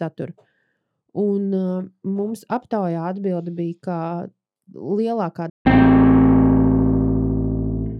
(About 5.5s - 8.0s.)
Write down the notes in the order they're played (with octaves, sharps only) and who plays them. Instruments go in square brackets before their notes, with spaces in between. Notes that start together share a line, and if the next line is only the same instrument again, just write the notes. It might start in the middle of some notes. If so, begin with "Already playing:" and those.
[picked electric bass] A1 C4